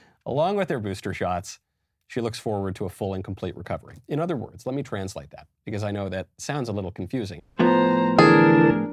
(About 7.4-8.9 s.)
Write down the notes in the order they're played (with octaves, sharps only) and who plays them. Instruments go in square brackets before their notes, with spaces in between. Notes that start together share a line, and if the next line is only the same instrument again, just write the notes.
[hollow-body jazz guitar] A2 F3 B3 [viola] C5 A#5
[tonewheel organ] D3 E3 A5 [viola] D4 A#4 [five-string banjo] G#4